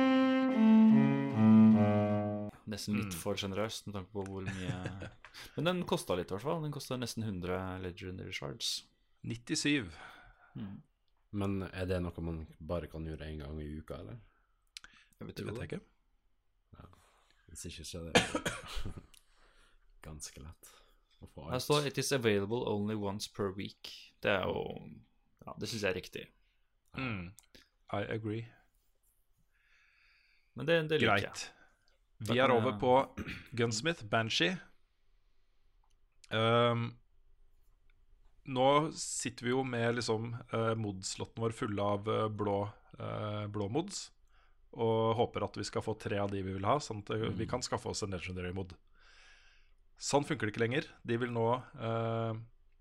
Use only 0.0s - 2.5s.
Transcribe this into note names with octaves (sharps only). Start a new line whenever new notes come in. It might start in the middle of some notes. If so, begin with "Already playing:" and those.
Already playing: C4
A3
C#3
A2
G#2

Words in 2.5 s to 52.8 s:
Nesten Mm. litt for sjenerøst med tanke på hvor mye Men den kosta litt, i hvert fall. Den kosta nesten 100 legendary shards. 97. Men er det noe man bare kan gjøre én gang i uka, eller? Jeg vet Det vet jeg ikke. Hvis ikke, så er det ganske lett å få Her står 'It is available only once per week'. Det er jo Ja, det syns jeg er riktig. Mm. I agree. Men det, det liker jeg. Greit. Da Vi er over på Gunsmith, Banshee. Um, nå sitter vi jo med liksom uh, mods-slotten vår fulle av uh, blå, uh, blå mods. Og håper at vi skal få tre av de vi vil ha, sånn at mm. vi kan skaffe oss en legendary mod. Sånn funker det ikke lenger. De vil nå eh,